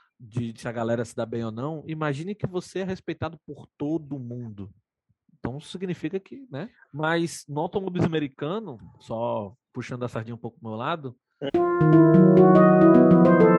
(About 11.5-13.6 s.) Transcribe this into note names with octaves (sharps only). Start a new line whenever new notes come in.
F4
D#3
E4
F#3
F#4
D#5
E4
B3
F3
C5
A4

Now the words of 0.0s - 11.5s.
de se a galera se dá bem ou não. Imagine que você é respeitado por todo mundo. Então significa que, né? Mas no automobilismo americano, só puxando a sardinha um pouco pro meu lado, uhum.